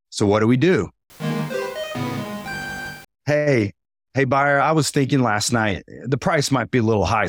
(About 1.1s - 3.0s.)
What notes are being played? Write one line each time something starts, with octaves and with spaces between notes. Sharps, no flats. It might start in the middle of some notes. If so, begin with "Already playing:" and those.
D#3 G#3 A#3
G4 B4 C5
D#5
A2 C#3 B3
G#3
G1 G5 G6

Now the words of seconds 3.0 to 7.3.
Hey, Hey, buyer, I was thinking last night the price might be a little high.